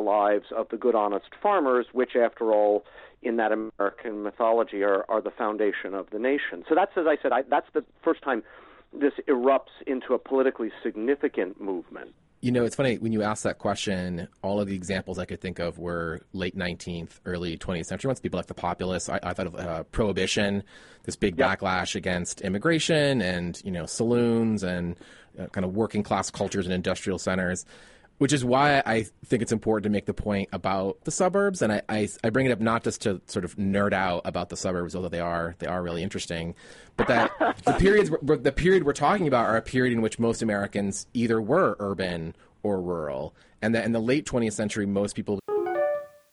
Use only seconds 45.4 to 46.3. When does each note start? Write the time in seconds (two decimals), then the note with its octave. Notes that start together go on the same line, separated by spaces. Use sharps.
45.48 G#4
45.57 F4
45.66 F#5
45.75 D5